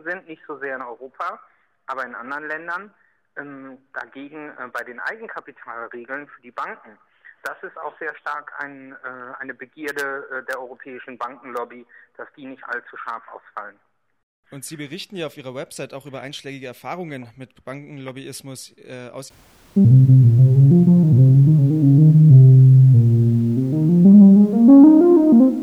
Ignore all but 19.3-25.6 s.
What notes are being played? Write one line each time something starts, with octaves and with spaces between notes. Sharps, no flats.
G3
A#2
C3
C3
A#2
C3
C#3
F3
F3
D#3
A#2
C3
C#3
D#3
C#3
D#3
C#3
D#3
D#3
C3
A#2
C3
D#3
F3
G3
G#3
G3
G#3
A#3
C#4
D#4
F4
D#4
A#3
C4